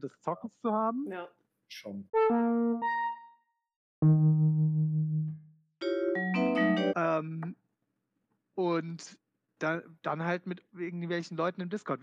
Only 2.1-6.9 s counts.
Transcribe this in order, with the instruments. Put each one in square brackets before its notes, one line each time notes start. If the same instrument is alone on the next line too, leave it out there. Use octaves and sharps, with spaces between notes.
[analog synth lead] A4
A#3
A#5
[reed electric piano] D#3
[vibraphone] E4 F4 G4 C#5
F#3
A#3 C4 D#4 B4 E5 F#5
F#3 G3 A3 D#4 E5 D#6
D4 G4 B4 C#5 D5 G5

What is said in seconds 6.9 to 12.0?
Ähm, und da, dann halt mit irgendwelchen Leuten im Discord.